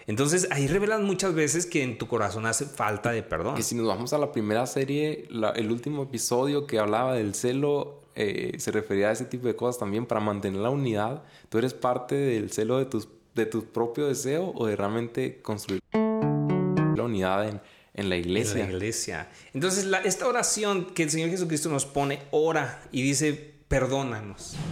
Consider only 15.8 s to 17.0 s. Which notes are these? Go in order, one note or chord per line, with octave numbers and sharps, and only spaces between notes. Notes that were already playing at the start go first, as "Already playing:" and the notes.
A3
D3
F#3
D#3